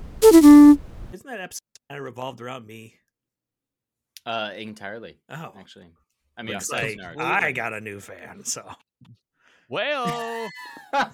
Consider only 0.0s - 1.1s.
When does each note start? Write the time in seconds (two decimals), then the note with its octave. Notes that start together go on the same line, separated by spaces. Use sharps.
0.23 A4
0.32 E4
0.42 D4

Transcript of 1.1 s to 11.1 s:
isn't that episode kind of revolved around me? uh, entirely, Oh, actually. I mean, like I got a new fan. So Well,